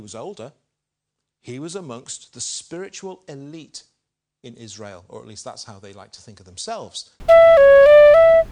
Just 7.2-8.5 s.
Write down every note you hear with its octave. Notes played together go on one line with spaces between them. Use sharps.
E5
C#5
D5
E5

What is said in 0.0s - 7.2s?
was older, he was amongst the spiritual elite in Israel, or at least that's how they like to think of themselves,